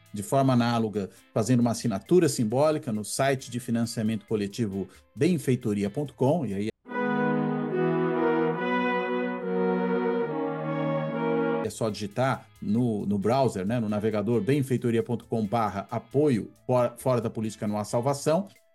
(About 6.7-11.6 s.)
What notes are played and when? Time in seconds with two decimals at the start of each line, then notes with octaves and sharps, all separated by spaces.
6.89 D#3 G#3 B3 B4
7.74 E3 B3 F#4
8.17 A#4
8.59 F#3 B3 B4
9.43 F#3 B3 A#4
10.28 D#3 A#3 C#4
10.70 C#5
11.13 E3 A#3 C#4 A#4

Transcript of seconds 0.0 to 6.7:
de forma análoga, fazendo uma assinatura simbólica no site de financiamento coletivo benfeitoria.com, e aí